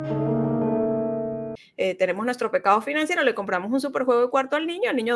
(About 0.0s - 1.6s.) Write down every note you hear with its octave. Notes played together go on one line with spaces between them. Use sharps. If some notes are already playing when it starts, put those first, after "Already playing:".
Already playing: C#3 D#4
A3
A#3
A#3
A3